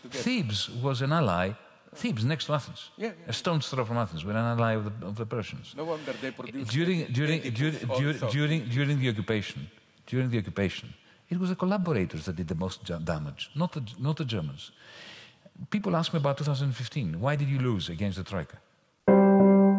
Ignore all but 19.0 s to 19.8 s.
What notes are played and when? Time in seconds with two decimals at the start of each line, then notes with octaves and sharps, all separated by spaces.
19.08 G3 C5
19.40 G3